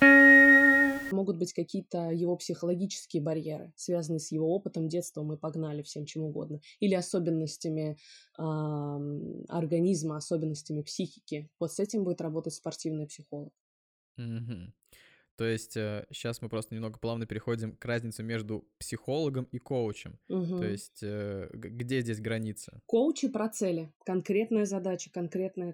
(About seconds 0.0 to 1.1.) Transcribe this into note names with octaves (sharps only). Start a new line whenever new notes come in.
C#4 A#6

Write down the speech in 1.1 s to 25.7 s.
могут быть какие-то его психологические барьеры, связанные с его опытом детства, мы погнали всем чем угодно, или особенностями э, организма, особенностями психики. Вот с этим будет работать спортивный психолог. Mm-hmm. То есть сейчас э, мы просто немного плавно переходим к разнице между психологом и коучем. Угу. То есть э, где здесь граница? Коучи про цели. Конкретная задача, конкретная